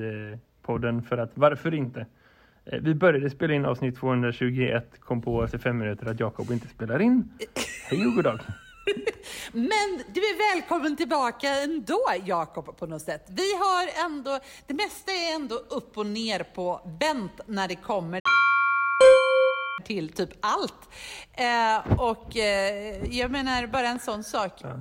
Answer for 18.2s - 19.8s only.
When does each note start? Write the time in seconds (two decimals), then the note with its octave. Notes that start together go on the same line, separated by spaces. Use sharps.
18.25 C#6 F6 D7
19.01 C5 D7 G7